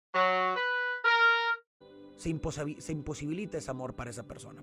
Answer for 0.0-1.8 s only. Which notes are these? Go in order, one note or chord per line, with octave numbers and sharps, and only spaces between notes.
F#3
B4
A#4